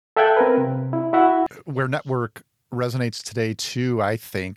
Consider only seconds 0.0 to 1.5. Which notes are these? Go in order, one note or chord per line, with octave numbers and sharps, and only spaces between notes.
A4 E5 F5 G5 F#6 G#6
C4 A#4 B4
C3
E4
E4 F#4 E5 F#5